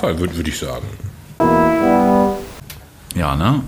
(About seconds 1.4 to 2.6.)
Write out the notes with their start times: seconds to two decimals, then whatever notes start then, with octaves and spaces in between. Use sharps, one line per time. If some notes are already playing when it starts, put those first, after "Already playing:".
Already playing: E2 B2 A#3 E4
1.79 G2 G3 B3